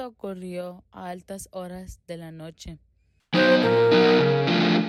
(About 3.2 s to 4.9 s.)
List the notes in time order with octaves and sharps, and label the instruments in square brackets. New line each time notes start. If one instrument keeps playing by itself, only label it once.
[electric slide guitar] F#3 B3 D#4 [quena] C5
[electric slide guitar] A#2 [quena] A#4
[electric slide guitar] F#3 B3 D#4
C#3
F3 A3 D4 F4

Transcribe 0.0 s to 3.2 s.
ocurrió a altas horas de la noche.